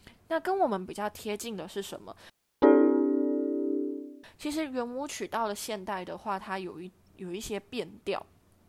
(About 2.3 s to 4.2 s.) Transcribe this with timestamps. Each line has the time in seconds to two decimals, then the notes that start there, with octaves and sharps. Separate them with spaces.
2.62 C4 D4 E4 G4 A4 D5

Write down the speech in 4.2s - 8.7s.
其实圆舞曲到了现代的话，它有一有一些变调，